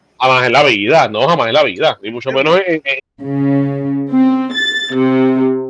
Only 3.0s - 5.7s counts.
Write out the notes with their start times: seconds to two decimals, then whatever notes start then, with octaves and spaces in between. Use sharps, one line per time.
3.22 C#3
4.13 C4
4.55 A6
4.96 C3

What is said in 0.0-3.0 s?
Jamás en la vida, no, jamás en la vida. Ni mucho menos en,